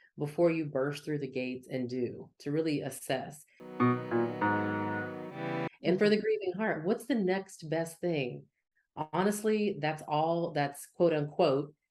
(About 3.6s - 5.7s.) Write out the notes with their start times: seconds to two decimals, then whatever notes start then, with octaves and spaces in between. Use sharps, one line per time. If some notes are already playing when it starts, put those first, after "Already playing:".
Already playing: D#3 F#3 B3 D#4
3.80 B2
4.11 A#2
4.41 G#2
5.33 C#3 E3 G3 B3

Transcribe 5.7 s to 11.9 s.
And for the mm-hmm. grieving heart, what's the next best thing? Honestly, that's all that's quote unquote